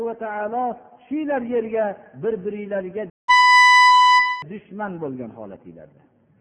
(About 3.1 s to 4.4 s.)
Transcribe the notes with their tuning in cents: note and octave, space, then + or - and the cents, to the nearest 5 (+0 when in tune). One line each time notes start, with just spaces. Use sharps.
B5 +15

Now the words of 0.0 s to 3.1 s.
va taolo kishilar yerga bir biringlarga